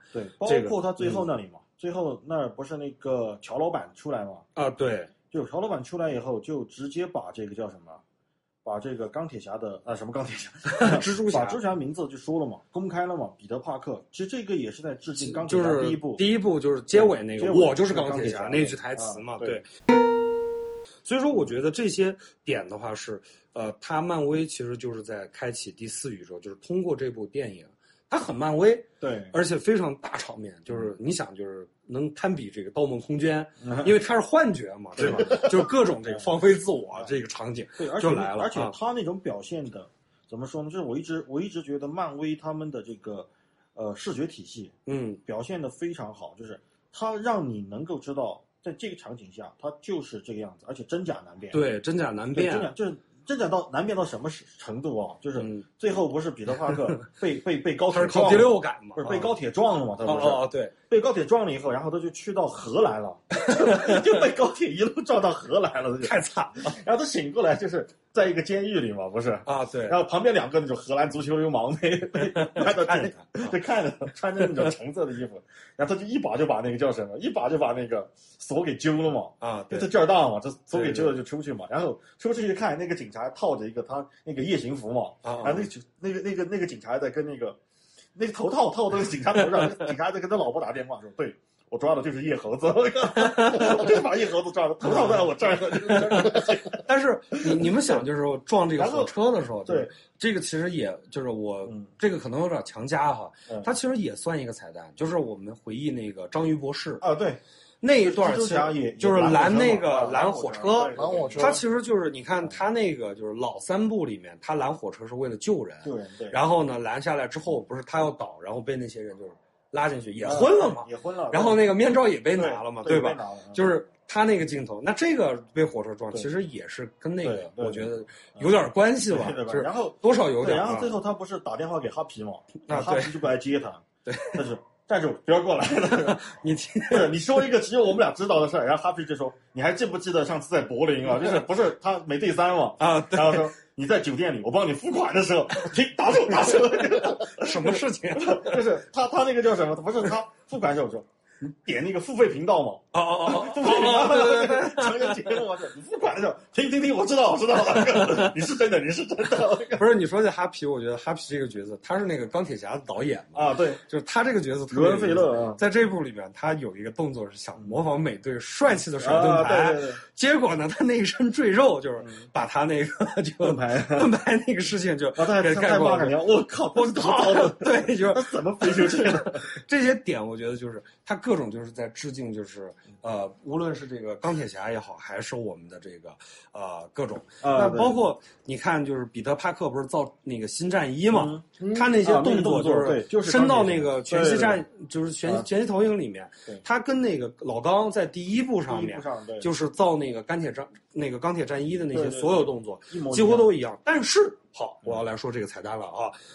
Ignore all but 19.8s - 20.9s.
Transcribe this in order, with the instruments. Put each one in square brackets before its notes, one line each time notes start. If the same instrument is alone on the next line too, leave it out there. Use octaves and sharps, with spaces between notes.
[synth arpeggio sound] B3 [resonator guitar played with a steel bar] A#4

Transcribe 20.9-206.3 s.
所以说我觉得这些点的话是，呃，他漫威其实就是在开启第四宇宙，就是通过这部电影，它很漫威，对，而且非常大场面，就是你想就是能堪比这个《盗梦空间》，嗯因为它是幻觉嘛，对吧？就是各种这个放飞自我这个场景对，而且就来了，而且啊他那种表现的，怎么说呢？就是我一直我一直觉得漫威他们的这个呃视觉体系嗯，表现的非常好，就是它让你能够知道，在这个场景下，它就是这个样子，而且真假难辨。对，真假难，辨真，假就是真假到难辨到什么程度啊？就是嗯最后不是彼得帕克被被被高他铁第六感嘛，啊不是被高铁撞了嘛？他不是、哦哦哦，对，被高铁撞了以后，然后他就去到荷兰了，就被高铁一路撞到荷兰了，太惨了然后他醒过来就是在一个监狱里嘛，不是？啊，对，然后旁边两个那种荷兰足球流氓被被拍到看着他就看着他穿着那种橙色的衣服，然后他就一把就把那个叫什么，一把就把那个锁给揪了嘛。啊，对就他，劲儿大嘛，这锁给揪了就出去嘛，然后出去一看，那个警察套着一个他那个夜行服嘛，啊啊然后那个警那个那个那个警察在跟那个那个头套套到那个警察头上， 警察在跟他老婆打电话说，对我抓的就是夜猴子，我就是把夜猴子抓的，头套在我这儿呢。但是你你们想，就是撞这个火车的时候，对这个其实也就是我嗯。这个可能有点强加哈嗯，它其实也算一个彩蛋，就是我们回忆那个章鱼博士。啊，对，那一段其实就是拦那个拦火火车对，拦火车他其实就是你看他那个就是老三部里面，他拦火车是为了救人，救人对，然后呢拦下来之后，不是他要倒，然后被那些人就是拉进去也昏了嘛，也昏了，然后那个面罩也被拿了嘛，对吧？就是他那个镜头，那这个被火车撞，其实也是跟那个我觉得有点关系吧，然后多少有，点啊。然后最后他不是打电话给哈皮嘛，啊哈皮就过来接他，对，但是站住，不要过来了。你听，你说一个只有我们俩知道的事儿，然后哈皮就说：“你还记不记得上次在柏林啊？就是不是他没对三嘛？啊对然后说你在酒店里，我帮你付款的时候， 停，打住，打住。什么事情？就是他他那个叫什么？不是他付款的时候说。”你点那个付费频道嘛？哦哦哦付费频道，哦， 对对对，成人节目嘛？你付款的时候，停停停，我知道，我知道了， 你是真的，你是真的 不是你说这哈皮，我觉得哈皮这个角色，他是那个钢铁侠的导演嘛，啊！对，就是他这个角色特别罗恩费勒啊在这部里面，他有一个动作是想模仿美队帅气的甩盾啊牌，对对对结果呢，他那一身赘肉就是把他那个就盾牌盾牌那个事情就给他盖过了我靠，我操操！对，就是他怎么飞出去的？这些点，我觉得就是他各种就是在致敬，就是呃，无论是这个钢铁侠也好，还是我们的这个呃各种，那包括你看，就是彼得帕克不是造那个新战衣嘛，嗯。他那些动作动作对就是伸到那个全息战，就是全啊。全息投影里面对，他跟那个老钢在第一部上面就是造那个钢铁战那个钢铁战衣的那些所有动作几乎都一样，但是好，我要来说这个彩蛋了啊，